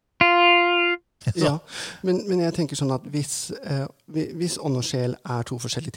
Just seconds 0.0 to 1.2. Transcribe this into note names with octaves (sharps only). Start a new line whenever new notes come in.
F4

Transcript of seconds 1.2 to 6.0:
liksom. Ja, men, men jeg tenker sånn at hvis, eh, hvis ånd og sjel er to forskjellige